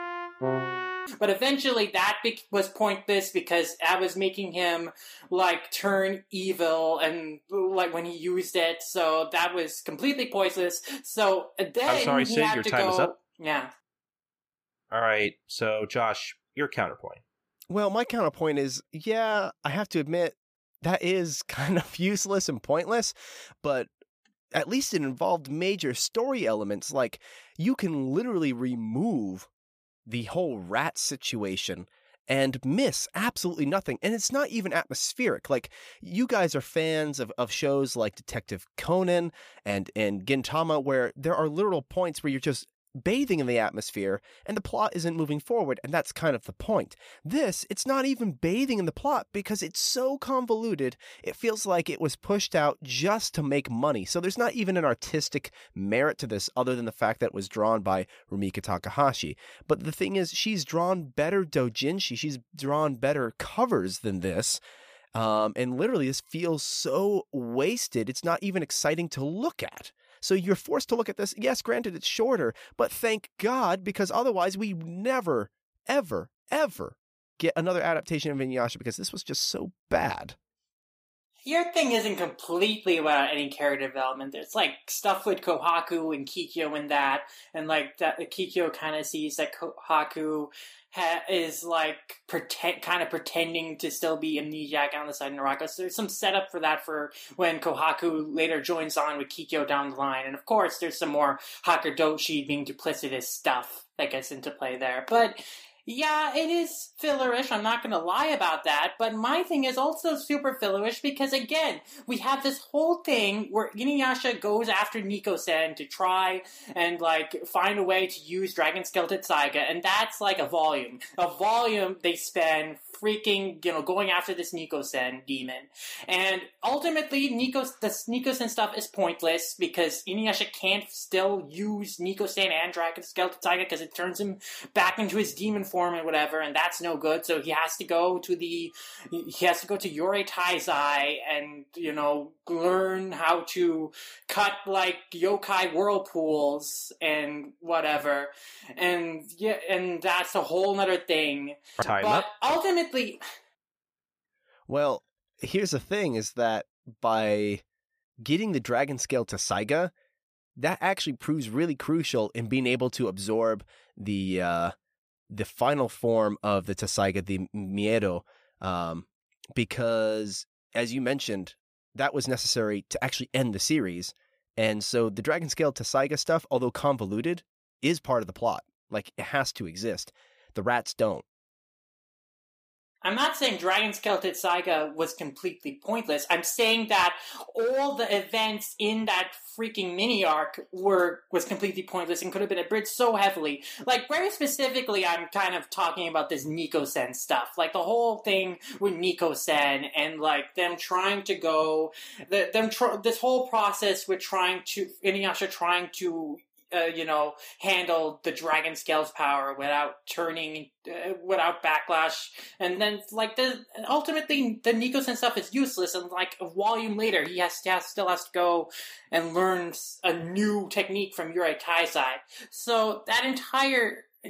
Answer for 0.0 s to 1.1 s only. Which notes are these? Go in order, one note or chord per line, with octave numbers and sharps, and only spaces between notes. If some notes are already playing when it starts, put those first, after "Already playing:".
Already playing: F4
C3 F#4